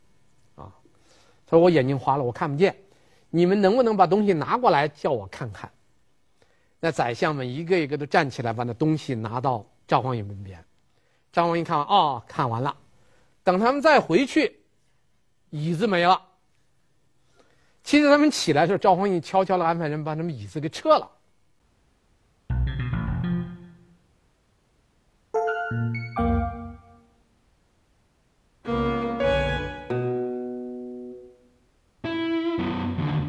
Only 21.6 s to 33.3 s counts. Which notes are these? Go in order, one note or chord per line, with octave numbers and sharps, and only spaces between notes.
B1
C3
B2
A1
E1
F3
A4 F5
F6 F#6
A#2
C#7
C2 F2 A#3 F5 G5 D6
C#2 A#3 B3
F#1 B1 D3 B4 C#5 G#5
B2
E4
F#2 B3
D#2 D3